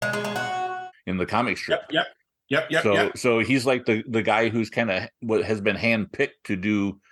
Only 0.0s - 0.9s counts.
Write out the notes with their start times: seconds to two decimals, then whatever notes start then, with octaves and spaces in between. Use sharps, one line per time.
0.02 G#3
0.13 G#3
0.25 G#3
0.36 F#4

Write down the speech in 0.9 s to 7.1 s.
in the comic strip. Yep, yep, yep, yep. So yep. so he's like the the guy who's kind of what has been handpicked to do